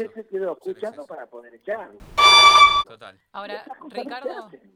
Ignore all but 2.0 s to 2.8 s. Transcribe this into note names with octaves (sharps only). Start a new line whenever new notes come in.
D6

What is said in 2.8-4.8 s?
Total. Ahora, Ricardo,